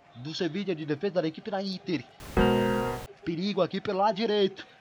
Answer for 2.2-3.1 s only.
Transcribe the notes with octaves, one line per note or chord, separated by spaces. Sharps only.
B2 D3 G#3 A#4 C5 A#5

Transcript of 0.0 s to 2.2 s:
do Sevilla, de defesa da equipe da Inter.